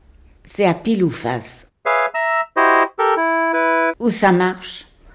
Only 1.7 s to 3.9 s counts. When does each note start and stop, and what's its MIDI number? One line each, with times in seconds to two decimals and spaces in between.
1.86 2.06 68
1.86 2.06 71
1.86 2.06 73
1.86 2.06 76
1.86 2.06 77
2.14 2.41 76
2.14 2.41 82
2.14 2.41 88
2.57 2.83 64
2.57 2.83 66
2.57 2.83 67
2.57 2.83 72
2.57 2.83 75
2.99 3.14 67
2.99 3.14 69
2.99 3.14 70
3.17 3.53 64
3.53 3.90 64
3.53 3.90 71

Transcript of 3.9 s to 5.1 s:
Ou ça marche,